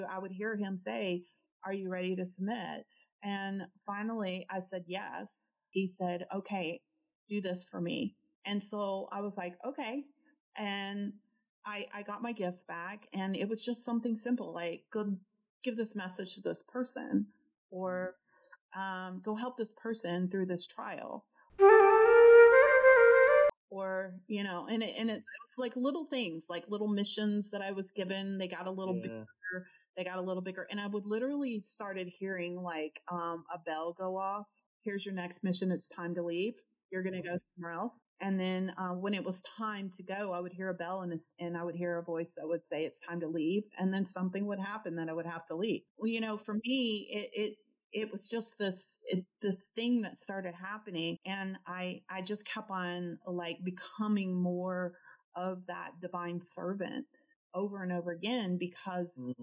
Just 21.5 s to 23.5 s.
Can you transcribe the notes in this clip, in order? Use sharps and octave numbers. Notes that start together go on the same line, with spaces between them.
G4
A4
G4
A4
A#4
C5
D5
C5
C5
A#4
C5
D5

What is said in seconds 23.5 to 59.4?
or you know and it, and it, was like little things like little missions that I was given. They got a little yeah. bigger they got a little bigger. And I would literally started hearing like um, a bell go off. Here's your next mission. It's time to leave. You're going to go somewhere else. And then uh, when it was time to go, I would hear a bell and, and I would hear a voice that would say it's time to leave. And then something would happen that I would have to leave. Well, you know, for me, it, it, it was just this, it, this thing that started happening. And I, I just kept on like becoming more of that divine servant over and over again because mm-hmm.